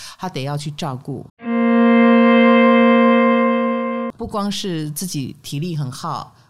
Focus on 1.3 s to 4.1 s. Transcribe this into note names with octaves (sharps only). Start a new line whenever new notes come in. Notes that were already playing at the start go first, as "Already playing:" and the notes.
A#3 C5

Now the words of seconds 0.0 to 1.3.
他得要去照顾。